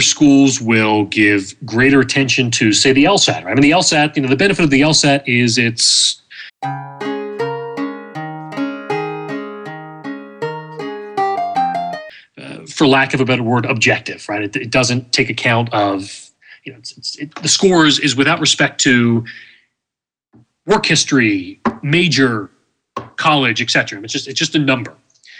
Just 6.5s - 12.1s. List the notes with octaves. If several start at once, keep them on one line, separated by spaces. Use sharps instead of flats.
C#3 G5
G#3 C#4 G#4
C#3 A#4
G#3 C#4
D#3
G#3 C#4
D#3 G#4
G#3 C#4
D#3
G#3 C#4
D#3 A#4
G#3 C#4 G#4
G2 G4
F5
F3 C4 G5
F5
D#5